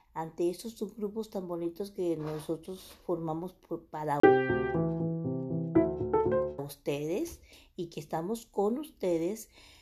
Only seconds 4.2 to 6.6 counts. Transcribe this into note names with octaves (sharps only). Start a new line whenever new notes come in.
C3 G4
D2
E3
E3
C3
E3
D2 E4
D2
A4
D2
C5